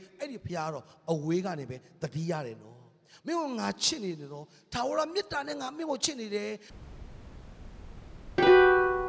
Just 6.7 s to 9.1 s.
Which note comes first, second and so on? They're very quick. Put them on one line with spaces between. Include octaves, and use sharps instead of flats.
G4 B4 F#4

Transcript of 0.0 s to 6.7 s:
အဲ့ဒီဘုရားတော့အဝေးကနေပဲတတိရတယ်နော်မင်းကငါချစ်နေတယ်နော်ထာဝရမေတ္တာနဲ့ငါမင်းကိုချစ်နေတယ်